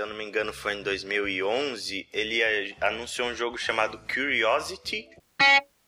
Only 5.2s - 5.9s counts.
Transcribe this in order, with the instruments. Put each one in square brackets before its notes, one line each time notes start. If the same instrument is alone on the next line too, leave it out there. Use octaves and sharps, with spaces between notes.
[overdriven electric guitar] C#4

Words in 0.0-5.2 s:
eu não me engano foi em 2011, ele anunciou um jogo chamado Curiosity,